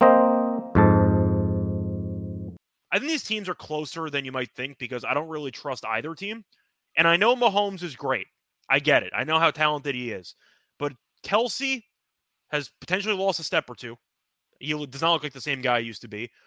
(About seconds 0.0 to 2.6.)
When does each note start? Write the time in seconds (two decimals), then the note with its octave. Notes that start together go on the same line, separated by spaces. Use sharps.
0.01 A#3 C4 C5 D#5
0.75 F2 G#2 A5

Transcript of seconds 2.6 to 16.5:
I think these teams are closer than you might think because I don't really trust either team. And I know Mahomes is great. I get it. I know how talented he is. But Kelce has potentially lost a step or two. He does not look like the same guy he used to be.